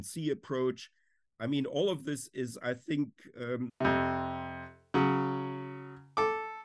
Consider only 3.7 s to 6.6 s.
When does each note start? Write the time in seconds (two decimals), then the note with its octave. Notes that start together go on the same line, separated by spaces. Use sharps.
3.80 F2 C3
4.94 C#3 F#3
6.17 A4 D6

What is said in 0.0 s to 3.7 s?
see approach. I mean, all of this is, I think, um,